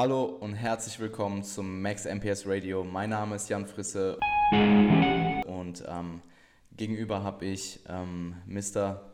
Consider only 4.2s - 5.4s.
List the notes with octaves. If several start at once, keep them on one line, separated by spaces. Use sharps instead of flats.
G#5
G#3 D#4 F4 G#4 F#5
E3 A3 C#4 E4 G4
F#5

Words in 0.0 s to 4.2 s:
Hallo und herzlich willkommen zum Max MPS Radio. Mein Name ist Jan Frisse